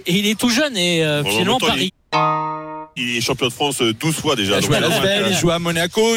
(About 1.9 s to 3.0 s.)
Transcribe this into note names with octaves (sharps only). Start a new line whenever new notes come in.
D#3 D#4 D#5 F#5 A5 C6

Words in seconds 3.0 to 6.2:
il, il est champion de France euh, 12 fois déjà. Il à Lasvel, euh, il joue à Monaco.